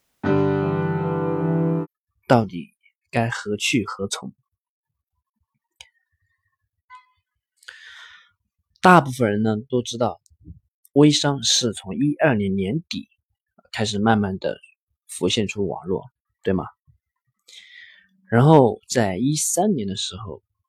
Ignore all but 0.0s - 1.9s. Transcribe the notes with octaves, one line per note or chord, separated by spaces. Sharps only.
G2 D3 G3
E3
E3
E3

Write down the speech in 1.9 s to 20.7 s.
到底该何去何从？大部分人呢都知道，微商是从一二年年底开始慢慢的浮现出网络，对吗？然后在一三年的时候，